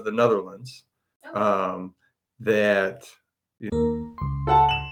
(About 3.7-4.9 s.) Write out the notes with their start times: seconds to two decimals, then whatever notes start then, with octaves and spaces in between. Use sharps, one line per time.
3.72 D#2 A#3 A#4
4.18 C#2 C6
4.47 A4 F#5 A5
4.69 E7 F#7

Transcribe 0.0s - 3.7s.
the Netherlands um, that you